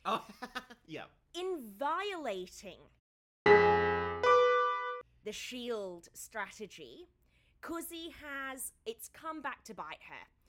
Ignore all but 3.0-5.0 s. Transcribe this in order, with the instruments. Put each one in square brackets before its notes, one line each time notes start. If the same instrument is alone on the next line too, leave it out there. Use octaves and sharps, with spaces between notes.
[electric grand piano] F2 B6 [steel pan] G#4
[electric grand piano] B4 D6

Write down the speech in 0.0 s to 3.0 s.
Oh, yeah. In violating